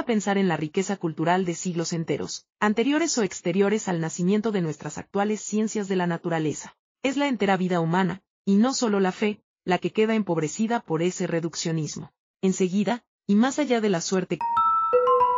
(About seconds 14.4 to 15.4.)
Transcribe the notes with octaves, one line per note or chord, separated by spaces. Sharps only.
A#5
E6
B4
C6
B5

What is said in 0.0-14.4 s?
pensar en la riqueza cultural de siglos enteros, anteriores o exteriores al nacimiento de nuestras actuales ciencias de la naturaleza. Es la entera vida humana, y no solo la fe, la que queda empobrecida por ese reduccionismo. Enseguida, y más allá de la suerte